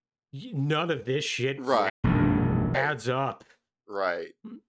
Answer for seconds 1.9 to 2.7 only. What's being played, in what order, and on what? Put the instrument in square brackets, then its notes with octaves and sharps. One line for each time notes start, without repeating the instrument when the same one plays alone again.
[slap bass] E1 A#1 F#2 D#3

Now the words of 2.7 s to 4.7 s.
adds up. Right.